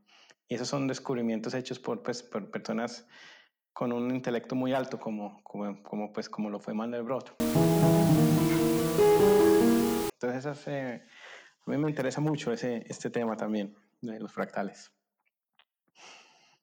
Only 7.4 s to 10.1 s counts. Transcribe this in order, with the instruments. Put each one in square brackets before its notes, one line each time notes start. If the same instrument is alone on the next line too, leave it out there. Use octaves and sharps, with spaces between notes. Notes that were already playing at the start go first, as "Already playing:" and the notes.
Already playing: [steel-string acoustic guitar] A#3 [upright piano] D#4
[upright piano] E3 [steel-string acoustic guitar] G#4
[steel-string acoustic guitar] G3
[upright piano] E3
[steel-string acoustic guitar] G3
[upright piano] D#3
[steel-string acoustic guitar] A#3
E4
A#3
E3
G#4
[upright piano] G3 [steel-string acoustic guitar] G#4
[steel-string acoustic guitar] E4
A#3
G#4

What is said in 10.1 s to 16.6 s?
Entonces, eh, a mí me interesa mucho ese, este tema también de los fractales.